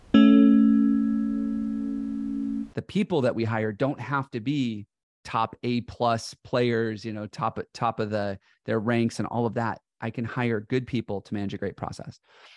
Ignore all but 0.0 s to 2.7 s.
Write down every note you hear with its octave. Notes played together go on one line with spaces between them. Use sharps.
A3 C#4